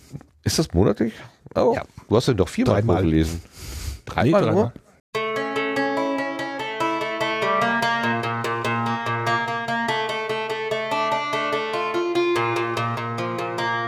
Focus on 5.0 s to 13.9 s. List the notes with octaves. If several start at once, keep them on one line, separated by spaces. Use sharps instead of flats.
A3
C#4
A3
C#4
E4
C#4
C#4
A3
E4
A3
A3
G3
A#3
A#3
A#2
A#2
A#2
A#2
A#3
A#2
A#3
A#3
A#3
A3
A3
A3
A3
A3
D4
D4
A3
A3
F4
F4
F4
A#2
A#2
A#2
A#2
F3
A#2
A#3